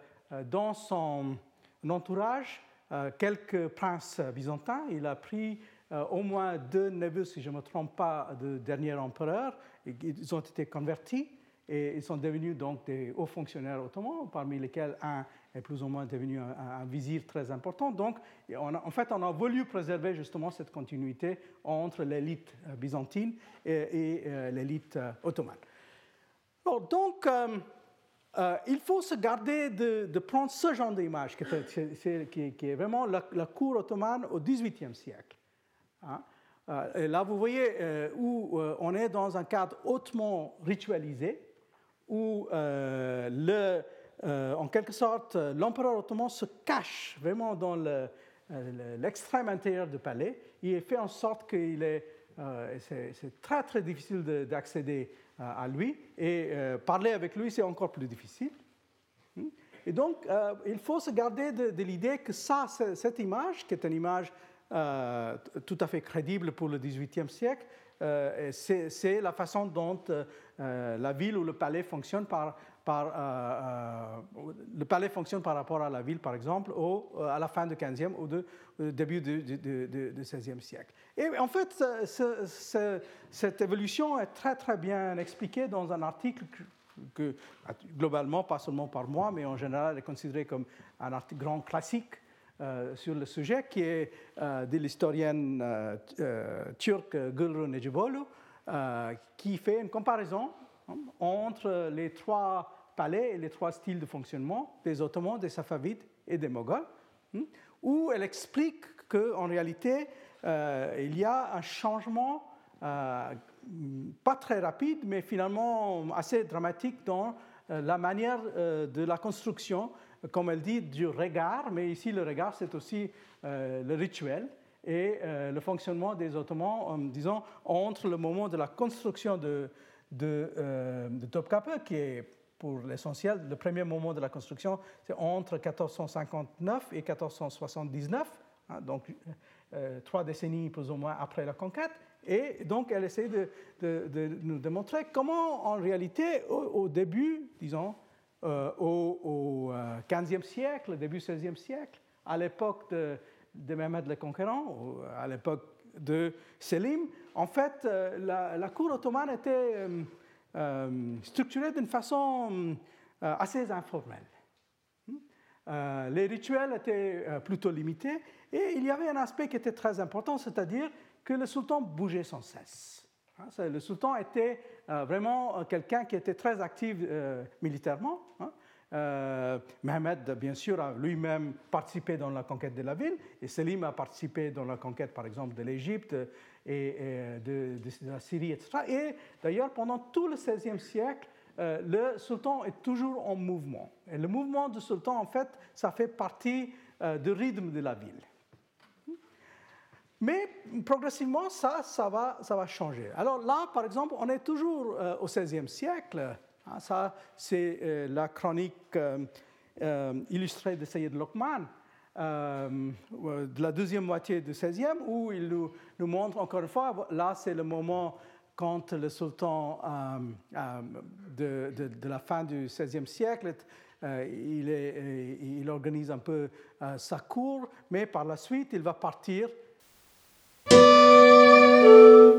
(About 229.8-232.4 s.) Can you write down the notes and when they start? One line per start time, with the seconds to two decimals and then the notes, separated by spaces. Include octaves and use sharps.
230.71 B3 D5
231.81 A4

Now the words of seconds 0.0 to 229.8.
dans son entourage quelques princes byzantins. Il a pris au moins deux neveux, si je ne me trompe pas, de dernier empereur. Ils ont été convertis et ils sont devenus donc des hauts fonctionnaires ottomans, parmi lesquels un est plus ou moins devenu un, vizir très important. Donc, en fait, on a voulu préserver justement cette continuité entre l'élite euh, byzantine et, euh, l'élite euh, ottomane. donc, il faut se garder de, prendre ce genre d'image, qui, qui, est vraiment la, cour ottomane au XVIIIe siècle. Hein. Et là, vous voyez où on est dans un cadre hautement ritualisé, où le, euh, en quelque sorte, l'empereur ottoman se cache vraiment dans euh, l'extrême intérieur du palais. Il fait en sorte qu'il est, euh, c'est très très difficile d'accéder à lui et parler avec lui c'est encore plus difficile. Hmm? Et donc, il faut se garder de, l'idée que ça, cette image, qui est une image tout à fait crédible pour le XVIIIe siècle, c'est la façon dont la ville ou le palais fonctionne par, euh, euh, le palais fonctionne par rapport à la ville, par exemple, au, euh, à la fin du 15e ou au début du, du, 16e siècle. Et en fait, cette évolution est très très bien expliquée dans un article que, globalement, pas seulement par moi, mais en général est considéré comme un grand classique sur le sujet, qui est de l'historienne turque Gülru Necibolu, qui fait une comparaison entre les trois palais et les trois styles de fonctionnement des Ottomans, des Safavides et des Moghols, hmm, où elle explique qu'en réalité, euh, il y a un changement euh, pas très rapide, mais finalement assez dramatique dans euh, la manière de la construction, comme elle dit, du regard, mais ici le regard, c'est aussi le rituel et le fonctionnement des Ottomans, disons, entre le moment de la construction de, de, euh, Topkapi, qui est pour l'essentiel, le premier moment de la construction, c'est entre 1459 et 1479, hein, donc euh, trois décennies plus ou moins après la conquête. Et donc, elle essaie de, de, nous démontrer comment, en réalité, au, début, disons, euh, au, XVe e siècle, début XVIe siècle, à l'époque de, de Mehmed le Conquérant, à l'époque de Selim, en fait, euh, la, cour ottomane était euh, euh, structurée d'une façon assez informelle. Hmm? les rituels étaient plutôt limités et il y avait un aspect qui était très important, c'est-à-dire que le sultan bougeait sans cesse. Hein, le sultan était vraiment quelqu'un qui était très actif militairement. Hein. Euh, Mohamed, bien sûr, a lui-même participé dans la conquête de la ville, et Selim a participé dans la conquête, par exemple, de l'Égypte et, de, la Syrie, etc. Et d'ailleurs, pendant tout le XVIe siècle, euh, le sultan est toujours en mouvement. Et le mouvement du sultan, en fait, ça fait partie euh, du rythme de la ville. Mais progressivement, ça, ça va, ça va changer. Alors là, par exemple, on est toujours euh, au XVIe siècle. Hein, ça, c'est la chronique illustrée de Sayyid Lokman. de la deuxième moitié du XVIe, où il nous, montre encore une fois, là c'est le moment quand le sultan euh, euh, de, la fin du XVIe siècle, euh, il, organise un peu sa cour, mais par la suite, il va partir